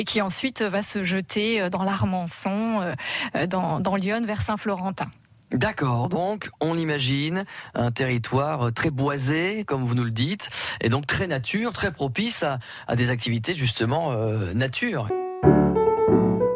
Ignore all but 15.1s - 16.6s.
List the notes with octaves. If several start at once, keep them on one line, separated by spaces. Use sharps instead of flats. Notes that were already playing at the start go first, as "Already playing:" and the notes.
Already playing: F#4
D2 D3 F#3
A4
A4
A4
B1 A2 F#3
B4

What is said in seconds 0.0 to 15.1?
qui ensuite va se jeter dans l'Armançon, euh, dans, Lyon, vers Saint-Florentin. D'accord, donc on imagine un territoire très boisé, comme vous nous le dites, et donc très nature, très propice à, à des activités justement euh, nature